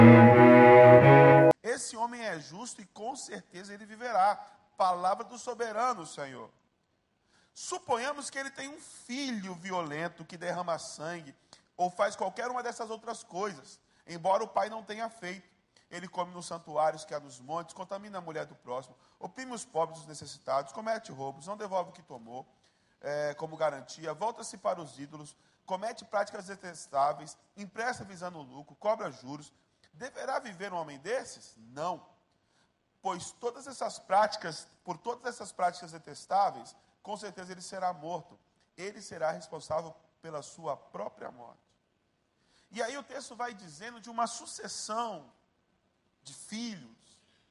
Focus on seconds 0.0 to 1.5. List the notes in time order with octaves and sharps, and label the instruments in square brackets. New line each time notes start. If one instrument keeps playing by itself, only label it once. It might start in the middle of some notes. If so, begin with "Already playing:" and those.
Already playing: [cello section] A#2 [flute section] E4 B4 D#5 G#5
[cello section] B2 [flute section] E4 B4 D#5 G#5
[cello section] C#3 [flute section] E4 B4 D#5 G#5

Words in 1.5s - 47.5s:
Esse homem é justo e com certeza ele viverá palavra do soberano, Senhor. Suponhamos que ele tem um filho violento que derrama sangue ou faz qualquer uma dessas outras coisas, embora o pai não tenha feito. Ele come nos santuários que há nos montes, contamina a mulher do próximo, oprime os pobres e os necessitados, comete roubos, não devolve o que tomou é, como garantia, volta-se para os ídolos, comete práticas detestáveis, empresta visando o lucro, cobra juros. Deverá viver um homem desses? Não pois todas essas práticas, por todas essas práticas detestáveis, com certeza ele será morto. Ele será responsável pela sua própria morte. E aí o texto vai dizendo de uma sucessão de filhos,